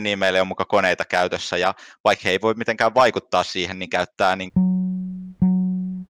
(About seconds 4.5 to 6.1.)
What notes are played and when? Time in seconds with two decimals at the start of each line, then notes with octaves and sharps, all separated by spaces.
4.56 F#3
5.42 F#3